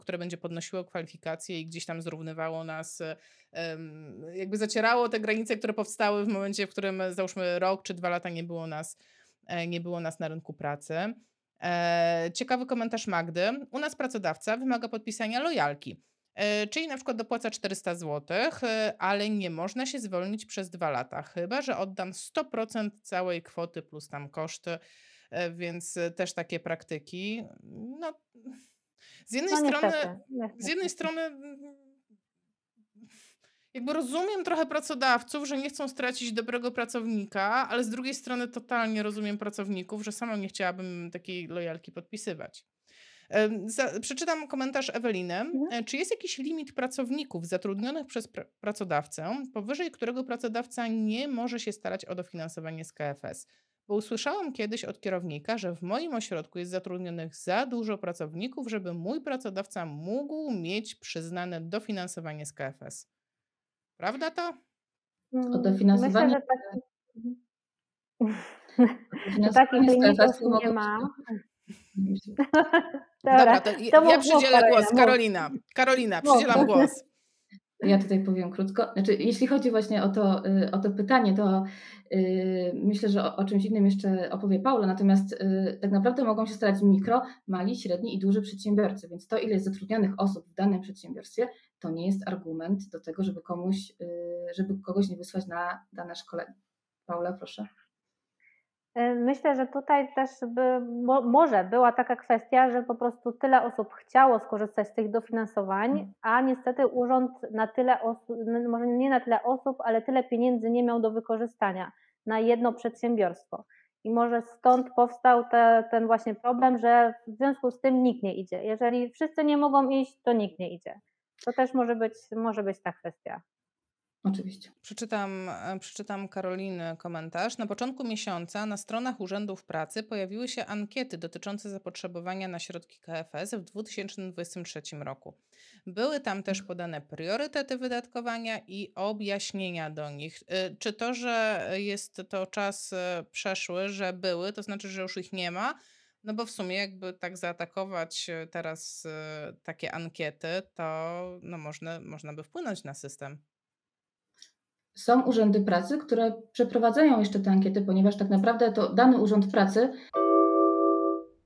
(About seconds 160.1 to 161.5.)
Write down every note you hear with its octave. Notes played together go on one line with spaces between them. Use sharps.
E4 G4 B4 C#5 E5 D6